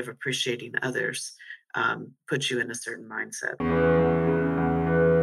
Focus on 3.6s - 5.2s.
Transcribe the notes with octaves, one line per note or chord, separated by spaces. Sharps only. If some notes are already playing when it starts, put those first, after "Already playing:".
Already playing: E2 C#3 C#6
E3
E2
C#3
E2
E3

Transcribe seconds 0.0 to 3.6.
of appreciating others um, puts you in a certain mindset,